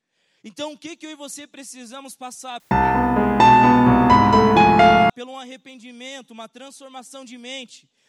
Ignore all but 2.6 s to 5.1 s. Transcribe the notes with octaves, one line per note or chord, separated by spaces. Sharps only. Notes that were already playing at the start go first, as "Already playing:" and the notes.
C2 A5
B3
G#3
B2 A5
B3
C2
G#2 B5
A3 B5
F3 G#5
A3 F5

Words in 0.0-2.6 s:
Então, o que, que eu e você precisamos passar?